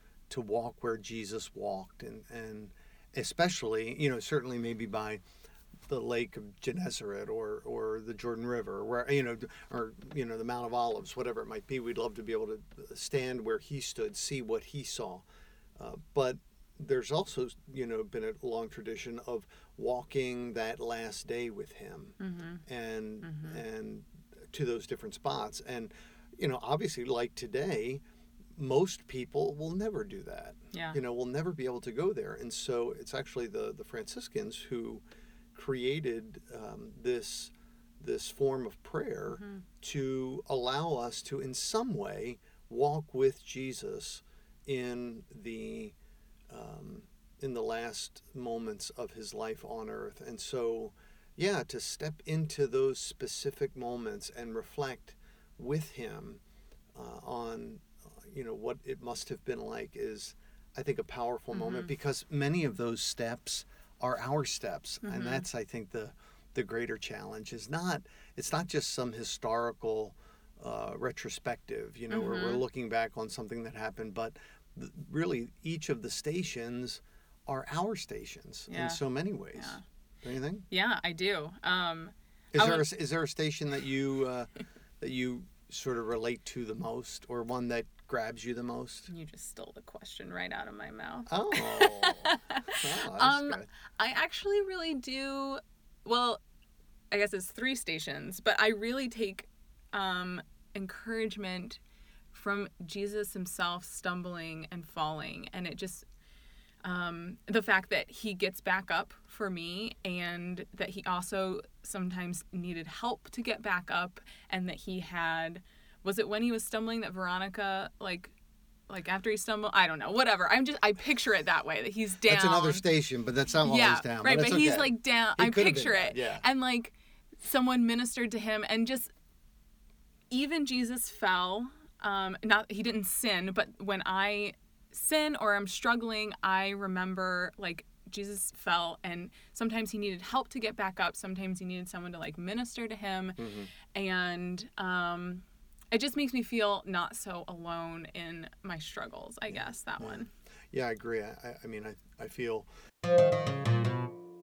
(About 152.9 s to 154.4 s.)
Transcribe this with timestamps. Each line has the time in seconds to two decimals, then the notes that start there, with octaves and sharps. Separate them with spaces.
153.04 F3
153.18 D#3
153.32 D#3
153.47 C#3
153.65 A#2
153.85 B2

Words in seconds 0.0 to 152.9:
to walk where Jesus walked, and and especially you know certainly maybe by the Lake of Gennesaret or or the Jordan River, where you know, or you know the Mount of Olives, whatever it might be. We'd love to be able to stand where he stood, see what he saw. Uh, but there's also you know been a long tradition of walking that last day with him, and and to those different spots, and you know obviously like today. Most people will never do that. Yeah. You know, will never be able to go there. And so it's actually the, the Franciscans who created um, this this form of prayer to allow us to in some way walk with Jesus in the um, in the last moments of his life on earth. And so yeah to step into those specific moments and reflect with him uh, on uh, you know what it must have been like is I think a powerful moment because many of those steps are our steps. And that's I think the the greater challenge. Is not it's not just some historical uh, retrospective you know where we're looking back on something that happened but really each of the stations are our stations Yeah. in so many ways Yeah. think yeah i do um is I there would- a, is there a station that you uh, that you sort of relate to the most, or one that grabs you the most? You just stole the question right out of my mouth. Oh, oh Um, good. I actually really do. Well, I guess it's three stations, but I really take um, encouragement from Jesus himself stumbling and falling. And it just, um, the fact that he gets back up for me and that he also sometimes needed help to get back up and that he had, was it when he was stumbling that Veronica, like, like after he stumbled, I don't know, whatever. I'm just, I picture it that way that he's down That's another station, but that's not yeah, always down. right. But, it's he's like down. He I picture it. yeah. And like someone ministered to him, and just even Jesus fell. Um, not he didn't sin, but when I sin or I'm struggling, I remember like Jesus fell, and sometimes he needed help to get back up. Sometimes he needed someone to like minister to him, Mm-hmm. and um, it just makes me feel not so alone in my struggles. I guess that one. Yeah, I agree. I, I- I mean, I, I feel